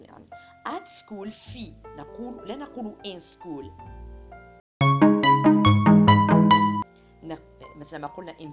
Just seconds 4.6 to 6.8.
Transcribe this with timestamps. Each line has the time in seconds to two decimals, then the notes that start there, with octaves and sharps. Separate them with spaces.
4.81 C#3 C#6
5.02 G#3 D#4
5.23 C#3 B5
5.44 G#3 D#4
5.65 G#2 C#6
5.86 E3 G#3 D#4
6.08 G#2 B5
6.29 E3 G#3 D#4
6.51 G#2 B5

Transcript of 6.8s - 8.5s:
مثل ما قلنا in